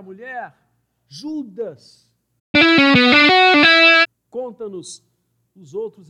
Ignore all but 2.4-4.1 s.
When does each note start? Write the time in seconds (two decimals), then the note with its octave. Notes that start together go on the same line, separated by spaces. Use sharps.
2.55 D4
2.61 E4
2.78 C#4
2.95 B3
3.12 D4
3.29 F#4
3.54 D4
3.63 E4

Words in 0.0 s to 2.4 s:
mulher. Judas,